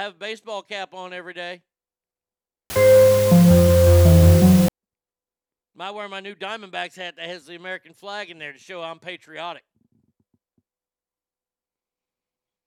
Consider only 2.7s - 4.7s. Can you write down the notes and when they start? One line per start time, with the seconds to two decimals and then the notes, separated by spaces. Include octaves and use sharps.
2.76 G#2 C5
2.95 G#2
3.13 G#2
3.31 F3
3.50 F2
3.68 F2
3.87 F2
4.05 E3
4.23 F#2
4.42 F#3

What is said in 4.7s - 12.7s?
Might wear my new Diamondbacks hat that has the American flag in there to show I'm patriotic.